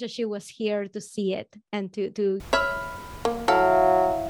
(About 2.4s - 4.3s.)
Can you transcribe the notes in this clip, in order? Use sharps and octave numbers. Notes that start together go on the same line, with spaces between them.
C#5 E5 B5 F6
A#3
F#3 E4 A4 F5